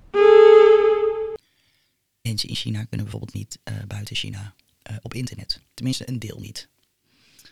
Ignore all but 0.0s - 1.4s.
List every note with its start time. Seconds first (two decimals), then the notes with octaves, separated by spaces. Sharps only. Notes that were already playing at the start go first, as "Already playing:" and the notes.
0.15 G#4 A4